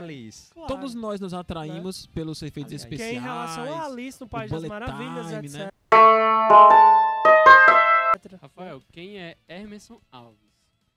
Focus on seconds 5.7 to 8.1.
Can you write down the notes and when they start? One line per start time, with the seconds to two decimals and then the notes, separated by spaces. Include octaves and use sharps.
5.92 A3
6.50 G#3
6.70 A5
7.25 D#5
7.46 C5
7.68 E5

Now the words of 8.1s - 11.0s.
etc. Rafael, quem é Emerson Alves?